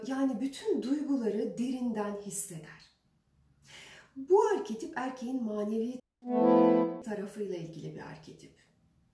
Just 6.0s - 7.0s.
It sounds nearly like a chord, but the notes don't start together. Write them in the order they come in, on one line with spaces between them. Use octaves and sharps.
B3 A3 F3 E4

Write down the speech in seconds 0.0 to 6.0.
yani bütün duyguları derinden hisseder. Bu arketip erkeğin manevi